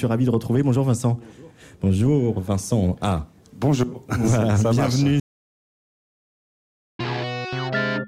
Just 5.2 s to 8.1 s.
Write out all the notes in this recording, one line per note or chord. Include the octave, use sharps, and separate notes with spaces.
B2 F4 G#4
F#4
C3
G#3 D4 E5 F6 A6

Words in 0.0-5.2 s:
suis ravi de retrouver. Bonjour Vincent. Bonjour Vincent. Ah. Bonjour. Voilà, Ça- ça bienvenue